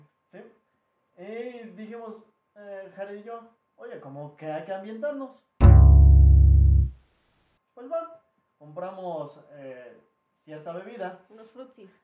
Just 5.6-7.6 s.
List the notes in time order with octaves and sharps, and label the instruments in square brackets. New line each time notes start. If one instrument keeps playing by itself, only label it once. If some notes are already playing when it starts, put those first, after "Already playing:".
[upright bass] C#2 G2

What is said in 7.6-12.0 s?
Pues va, compramos eh, cierta bebida, Unos frutsis.